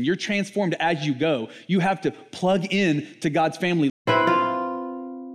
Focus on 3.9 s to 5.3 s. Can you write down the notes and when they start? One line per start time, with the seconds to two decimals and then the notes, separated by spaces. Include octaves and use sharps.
4.07 C4 E4 B4
4.27 F4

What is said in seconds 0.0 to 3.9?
You're transformed as you go. You have to plug in to God's family.